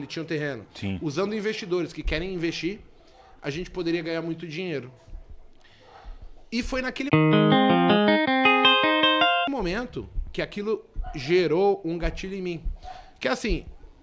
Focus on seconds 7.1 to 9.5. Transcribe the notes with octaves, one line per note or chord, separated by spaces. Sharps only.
D#3
G#3
C4
F3
G#3
D#4
C4
G#4
C5
D#4
C5
F5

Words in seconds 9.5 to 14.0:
momento que aquilo gerou um gatilho em mim. Que assim,